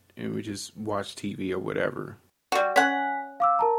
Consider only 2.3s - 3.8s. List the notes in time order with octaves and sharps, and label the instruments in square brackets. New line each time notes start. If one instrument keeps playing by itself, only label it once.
[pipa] G3 F#4
[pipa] C#4 F#5 [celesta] G#5 B6
[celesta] F5 D6 E6
A#4 A5 A#5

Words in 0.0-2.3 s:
and we just watched TV or whatever.